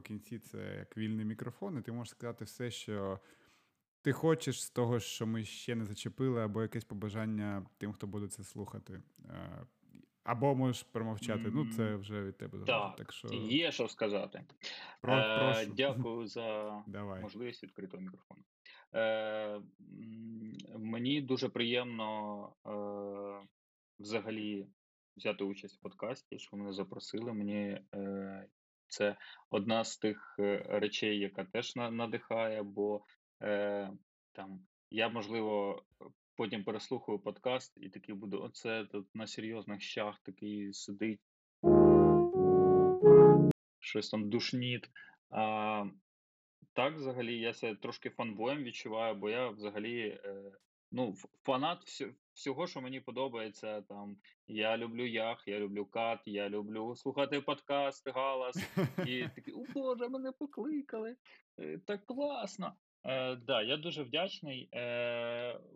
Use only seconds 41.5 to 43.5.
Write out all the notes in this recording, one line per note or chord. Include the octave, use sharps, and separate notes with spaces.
D#2 D#3 G#3 F4
G#1 F#2 D3 G#3 F#4
D#2 D3 F3 G#3 G#4